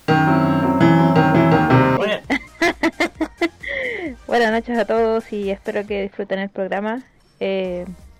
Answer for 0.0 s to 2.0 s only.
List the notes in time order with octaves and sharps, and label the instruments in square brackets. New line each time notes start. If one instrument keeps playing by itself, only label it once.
[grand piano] F#2 [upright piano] D#3
[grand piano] F#3 C4 E4
F#2
F#3 C4 E4
[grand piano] F#2 [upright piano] E3
[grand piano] F#3 C4 E4
[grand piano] F#2 [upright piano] D#3
[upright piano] E3 [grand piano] F#3 C4 E4
[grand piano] D#2 [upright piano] D#3
[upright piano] C3 [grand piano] D#3 G3 C4 D#4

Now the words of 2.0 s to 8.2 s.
Bueno, Buenas noches a todos y espero que disfruten el programa. Eh,